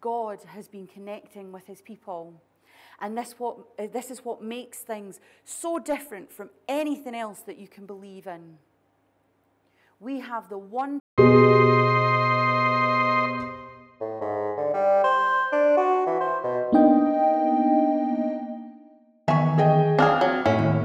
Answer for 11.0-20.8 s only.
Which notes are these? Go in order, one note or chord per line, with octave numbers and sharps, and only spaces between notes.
B2 G4 G#4 C5 D#5 C6
A2
G#2
D3
G3
C5
D4
F#4
E3
C5
B2
A#3 B3 D4 D#4 D#5 G5
E2 D#3 E5 G#5 C#6
G#4 D#5 G5
C4 D4 G#4 F5 F6
F#3
A2 C#4 E4
D#2